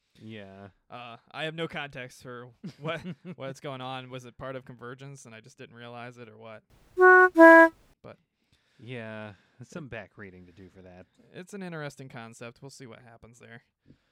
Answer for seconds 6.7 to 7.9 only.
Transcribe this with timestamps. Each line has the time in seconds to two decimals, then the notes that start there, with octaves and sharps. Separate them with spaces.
6.98 F#4
7.37 E4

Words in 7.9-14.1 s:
But Yeah, some back reading to do for that. it's an interesting concept. We'll see what happens there.